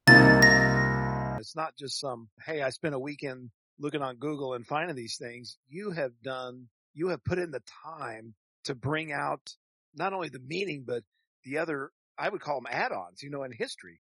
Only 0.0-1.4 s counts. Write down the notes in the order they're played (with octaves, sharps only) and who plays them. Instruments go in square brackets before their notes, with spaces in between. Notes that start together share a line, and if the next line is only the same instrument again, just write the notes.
[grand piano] C2 C3 F3 A#3 D#4 [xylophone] A6
[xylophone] A#6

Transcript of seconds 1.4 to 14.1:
It's not just some, Hey, I spent a weekend looking on Google and finding these things. You have done, you have put in the time to bring out not only the meaning, but the other, I would call them add-ons, you know, in history.